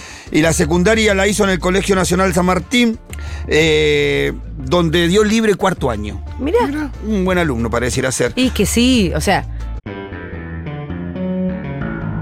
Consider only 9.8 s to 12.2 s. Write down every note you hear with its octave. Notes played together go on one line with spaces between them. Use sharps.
G2
F2
E2
D3
F2
F#3
D2
C#3
A1
G#1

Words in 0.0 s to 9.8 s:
Y la secundaria la hizo en el Colegio Nacional San Martín, eh, donde dio libre cuarto año. Mira. Un buen alumno pareciera ser. Y que sí, o sea,